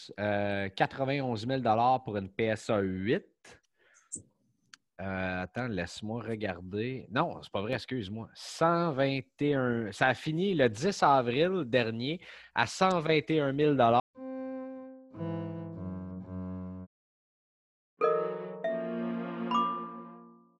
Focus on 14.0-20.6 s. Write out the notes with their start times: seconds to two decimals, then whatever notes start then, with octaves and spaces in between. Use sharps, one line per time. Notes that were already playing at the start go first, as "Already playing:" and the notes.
14.18 C4
15.14 G#2 E3
15.74 F#2
16.22 F#2
18.01 E3 F#3 A4 A#4 D#5
18.64 F3 A#3 C#4 E5
19.51 B5 D6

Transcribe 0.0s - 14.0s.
91 euh, 000 pour une PSA 8. Attends, laisse-moi regarder. Non, c'est pas vrai, excuse-moi. 121. Ça a fini le 10 avril dernier à 121 000